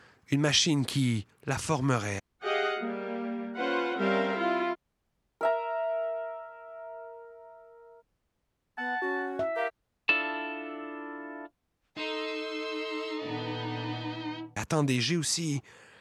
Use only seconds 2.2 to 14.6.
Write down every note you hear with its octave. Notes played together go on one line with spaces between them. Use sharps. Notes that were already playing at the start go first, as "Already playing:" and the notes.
G4 G#4 D#5 F5 F#5
G3 A#3
C#4 F4 B4 C5 F#5
G3 C4 C#4 A#4 E5 F5
E4 F4
A#4 E5 A#5
B3 F#5 A5
C#4 F#4
E5
G4 A#4 F5
D4 E4 F4 A4 A5
D#4 A4 C6 E6
A#2 D#3 B3 D4